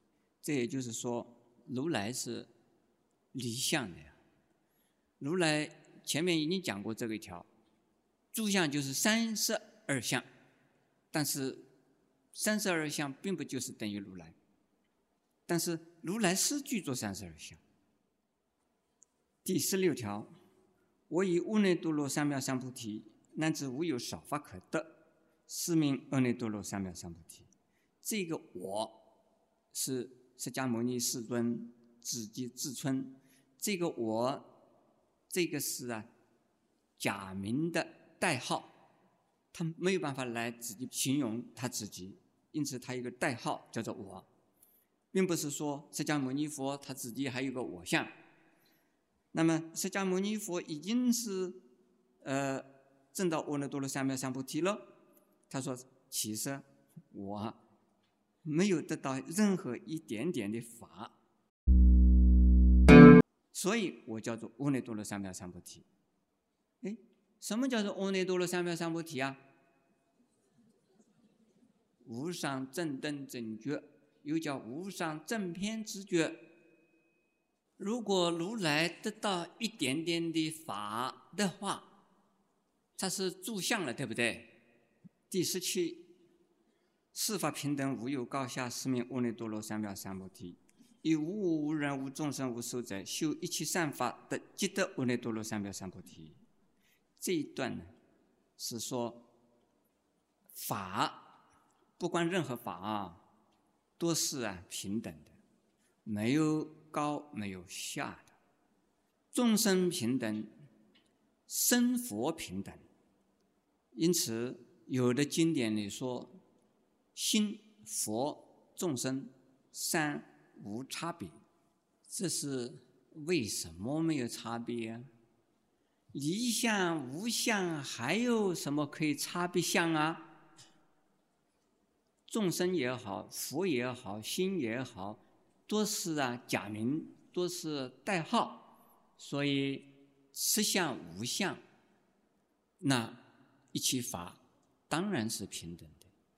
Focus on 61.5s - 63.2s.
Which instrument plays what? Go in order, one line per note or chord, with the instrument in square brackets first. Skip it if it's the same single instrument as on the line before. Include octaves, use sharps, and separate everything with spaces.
[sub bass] B1
[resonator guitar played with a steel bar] D3 [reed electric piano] F3 B3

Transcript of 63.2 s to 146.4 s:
所以我叫做阿耨多罗三藐三菩提。”哎，什么叫做阿耨多罗三藐三菩提啊？无上正等正觉，又叫无上正偏之觉。如果如来得到一点点的法的话，他是住相了，对不对？第十七，四法平等，无有高下，是名阿耨多罗三藐三菩提。以无我、无人、无众生、无寿者，修一切善法的，即得阿耨多罗三藐三菩提。这一段呢，是说法，不管任何法啊，都是啊平等的，没有高，没有下的。众生平等，生佛平等，因此。有的经典里说，心、佛、众生三无差别，这是为什么没有差别啊？离相、无相，还有什么可以差别相啊？众生也好，佛也好，心也好，都是啊假名，都是代号，所以实相、无相，那一切法。当然是平等的，